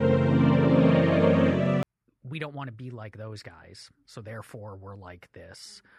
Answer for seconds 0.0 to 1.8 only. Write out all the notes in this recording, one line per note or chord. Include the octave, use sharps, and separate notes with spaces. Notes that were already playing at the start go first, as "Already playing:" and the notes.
Already playing: F#2 C#3 E3 A3 C4 A#4 C5
C5 D5
C#5 D#5
C#3 F#3 B3 D5 E5